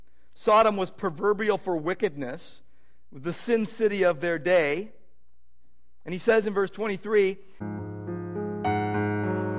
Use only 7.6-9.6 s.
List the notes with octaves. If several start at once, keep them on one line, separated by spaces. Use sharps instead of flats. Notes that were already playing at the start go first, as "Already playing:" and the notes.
Already playing: G#2 F3 G#3
G#2
F3
G#3
G#2 F#5
G#2
F#3